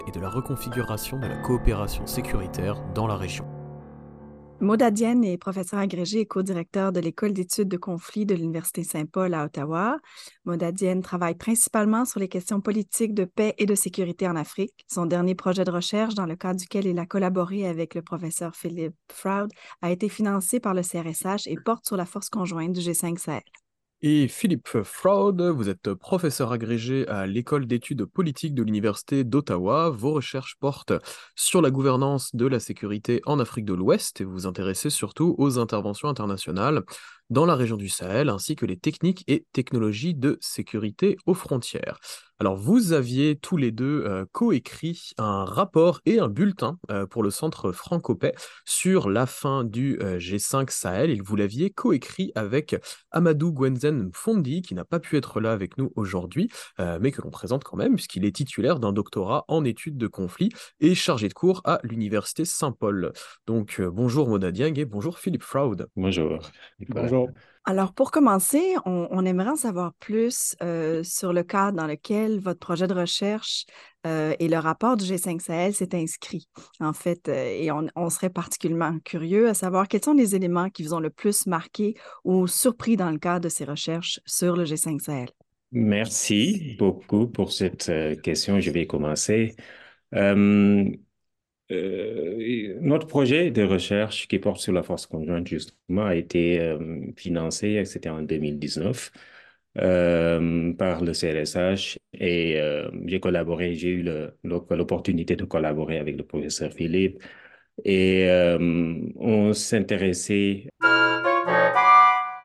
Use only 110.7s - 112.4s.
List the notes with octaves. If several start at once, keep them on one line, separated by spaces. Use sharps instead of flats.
F2 B2 E4 F6
F4 C#5
D2 B2 F3 D#4 C#5
F#5 G#5 B5 C6 D6